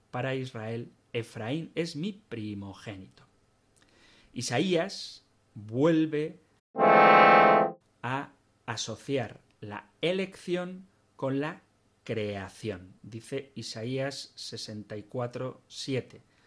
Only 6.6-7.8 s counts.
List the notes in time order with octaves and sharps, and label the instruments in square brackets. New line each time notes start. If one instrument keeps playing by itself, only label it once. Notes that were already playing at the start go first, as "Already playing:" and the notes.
[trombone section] D3 E3 F3 G#3 A3 C4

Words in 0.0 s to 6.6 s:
para Israel, Efraín es mi primogénito. Isaías vuelve